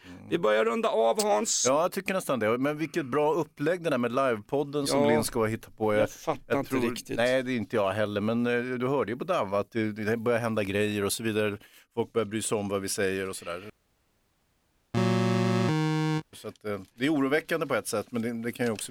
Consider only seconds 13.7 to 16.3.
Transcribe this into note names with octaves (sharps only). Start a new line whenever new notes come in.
A#2 F#3
D#3